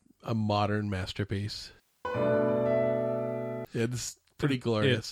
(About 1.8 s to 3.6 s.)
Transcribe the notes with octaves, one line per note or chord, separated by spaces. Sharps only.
B4
B2 A3 D4 D5
D5
E5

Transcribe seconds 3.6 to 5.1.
It's pretty glorious.